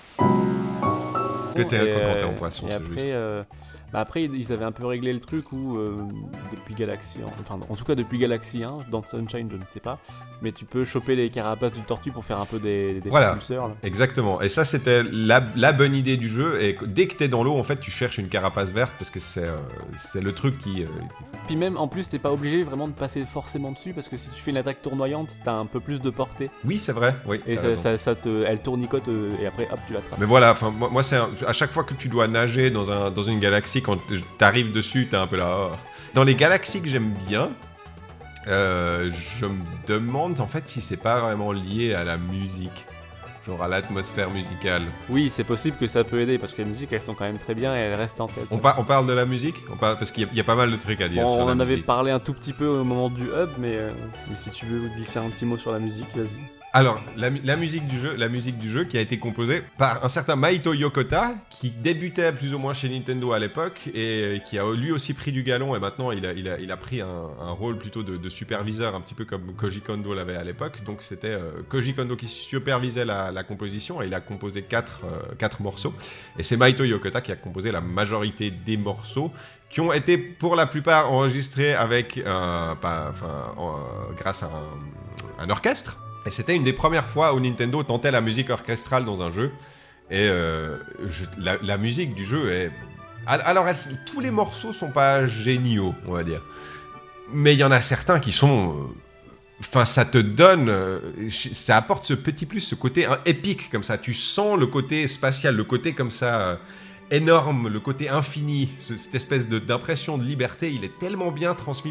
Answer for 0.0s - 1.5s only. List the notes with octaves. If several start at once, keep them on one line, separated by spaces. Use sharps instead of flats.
C#2 B2 F#3 B5
B1 B2 F#3 C#6
E6